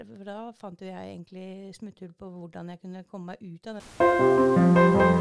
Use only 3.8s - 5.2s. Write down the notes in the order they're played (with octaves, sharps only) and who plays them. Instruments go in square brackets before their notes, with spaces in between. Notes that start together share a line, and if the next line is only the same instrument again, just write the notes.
[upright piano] F4 [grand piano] C5
[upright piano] C3
C4
F3
[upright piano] G3 [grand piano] C5
[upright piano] F2
[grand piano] C5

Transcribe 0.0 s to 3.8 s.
For da fant jo jeg egentlig smutthull på hvordan jeg kunne komme meg ut av